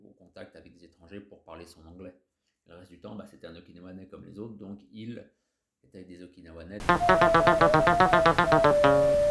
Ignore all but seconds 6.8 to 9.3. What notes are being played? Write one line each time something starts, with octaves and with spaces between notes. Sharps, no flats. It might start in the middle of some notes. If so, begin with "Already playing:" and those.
F3
F5
F#3 E5
F3
E3
F3
E3 D5
D#5
D#3
E5
F3 F5
F#3 F#5
F3 E5
E3
F3
E5
D#3
D3 D5
C#3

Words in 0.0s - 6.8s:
contact avec des étrangers pour parler son anglais. Le reste du temps, bah, c'était un Okinawanais comme les autres. Donc, il était avec des Okinawanais,